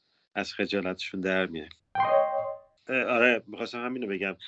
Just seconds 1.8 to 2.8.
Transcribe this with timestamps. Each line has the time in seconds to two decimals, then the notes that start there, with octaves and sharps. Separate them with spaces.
1.95 G5
2.00 C6
2.05 D#5
2.09 C#5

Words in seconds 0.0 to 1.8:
از خجالتشون در میایم.